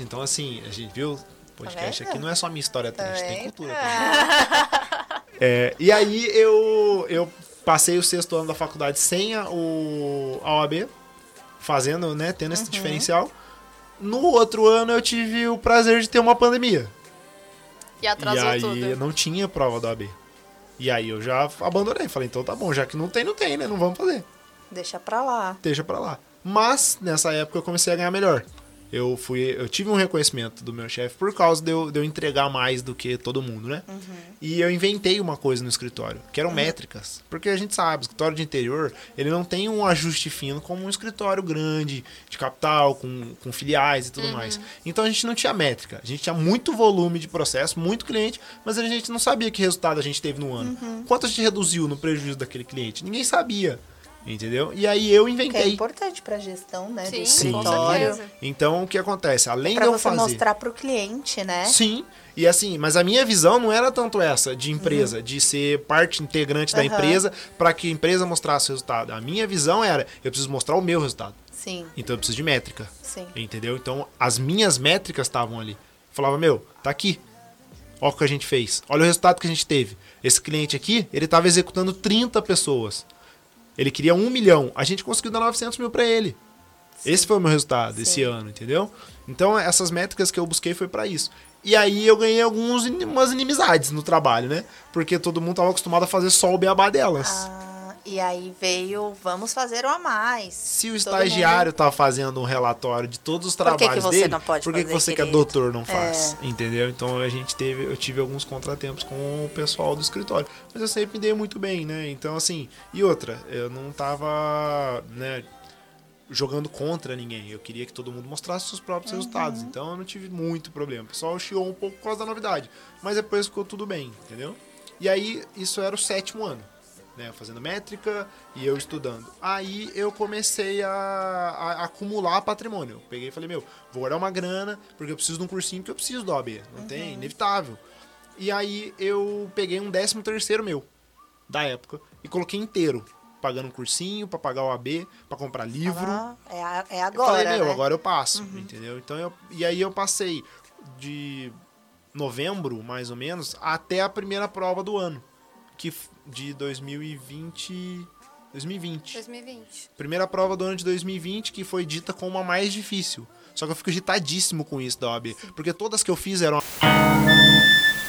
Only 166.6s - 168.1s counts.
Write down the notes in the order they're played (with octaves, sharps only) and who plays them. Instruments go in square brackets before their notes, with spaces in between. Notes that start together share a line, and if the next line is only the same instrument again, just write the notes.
[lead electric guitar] C#2 D#3 [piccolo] F#5
[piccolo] A6